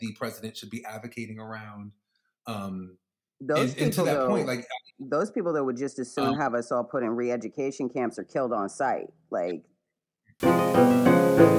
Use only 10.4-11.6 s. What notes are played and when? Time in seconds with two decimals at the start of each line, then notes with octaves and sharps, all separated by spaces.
10.43 C3 F3 G#3 D5
10.59 D#5
10.74 B2 G3 D#5
10.90 E5
11.05 C#3 F3 G#3 F#5
11.37 A2 E3 G#3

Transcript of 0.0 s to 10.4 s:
the president should be advocating around. Um those and, people, and though, point, like those people that would just as soon um, have us all put in re-education camps or killed on site. Like